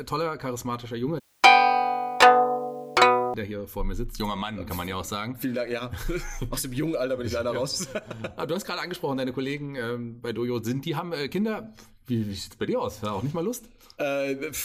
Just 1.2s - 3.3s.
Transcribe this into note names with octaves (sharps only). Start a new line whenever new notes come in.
D3 B3 G5
D3 B3
B2 B3